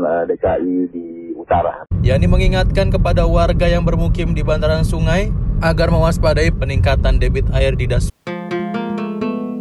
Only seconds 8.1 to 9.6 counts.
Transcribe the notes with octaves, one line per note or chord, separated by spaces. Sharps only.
F3 G#3
F3
G#3
A#3
G#3
A3
A3 B3